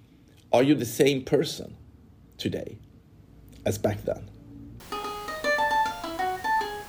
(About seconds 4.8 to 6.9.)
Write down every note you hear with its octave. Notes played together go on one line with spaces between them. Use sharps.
G#4
G#4
D#5
D5
A5
A5
F5
E4
F#4
A5
G#4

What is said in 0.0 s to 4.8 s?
are you the same person today as back then?